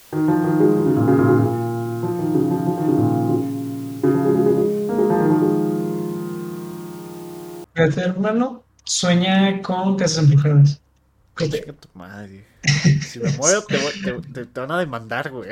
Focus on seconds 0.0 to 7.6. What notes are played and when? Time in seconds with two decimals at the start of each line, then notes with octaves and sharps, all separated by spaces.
0.13 D#3
0.28 F3
0.44 D#3
0.60 G#3
0.76 D#3
0.86 C#3
0.96 A#2
1.08 C#3
1.19 A#2
1.29 C#3
1.39 A#2
2.03 F3
2.19 D#3
2.34 C#3
2.50 F3
2.66 F3
2.77 D#3
2.88 C#3
2.98 A#2
3.29 C#3
4.03 C#3
4.14 F3
4.25 G#3
4.35 G#3
4.46 G#3
4.57 G#3
4.89 A#3
4.98 G#3
5.10 F3
5.20 D#3
5.30 F3
5.42 G#3